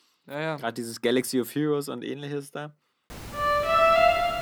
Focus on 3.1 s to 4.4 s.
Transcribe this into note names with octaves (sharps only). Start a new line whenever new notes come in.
D5
E5
F5